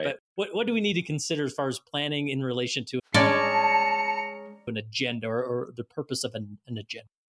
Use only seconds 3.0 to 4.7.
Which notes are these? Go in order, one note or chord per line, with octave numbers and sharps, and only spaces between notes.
G#3 C#4 D5 A5 A#5 C#7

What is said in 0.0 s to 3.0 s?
But what what do we need to consider as far as planning in relation to